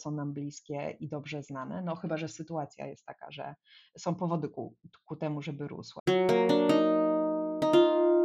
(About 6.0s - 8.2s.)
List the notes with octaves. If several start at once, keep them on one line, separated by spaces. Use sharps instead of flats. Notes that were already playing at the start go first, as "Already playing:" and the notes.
F#3
A#3
D4
D#4
D#4
F4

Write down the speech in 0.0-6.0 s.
są nam bliskie i dobrze znane. No chyba, że sytuacja jest taka, że są powody ku, ku temu, żeby rósł,